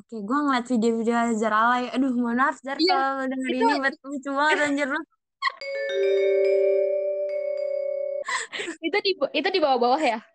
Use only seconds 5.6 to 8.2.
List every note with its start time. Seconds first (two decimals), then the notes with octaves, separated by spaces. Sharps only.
5.61 C#5
5.75 A4
5.89 G4
6.03 D5
6.17 C#5
6.45 D5
7.29 C#5
7.57 C#5